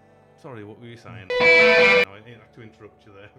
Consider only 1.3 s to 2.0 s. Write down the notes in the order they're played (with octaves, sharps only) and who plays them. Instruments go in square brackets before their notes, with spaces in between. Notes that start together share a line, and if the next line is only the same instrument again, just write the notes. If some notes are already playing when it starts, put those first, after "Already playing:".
Already playing: [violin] B4
[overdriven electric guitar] E4
A3
G3